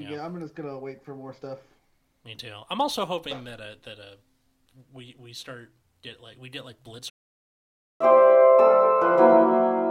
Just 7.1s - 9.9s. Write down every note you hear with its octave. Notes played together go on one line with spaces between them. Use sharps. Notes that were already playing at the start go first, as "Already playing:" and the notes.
G4 C5 D5 E5
G3 A4 E6
F3 B4
F#3 A#3 E4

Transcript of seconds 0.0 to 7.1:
Yeah. I'm just gonna wait for more stuff. Me too. I'm also hoping that uh that uh we we start get like we get like blitz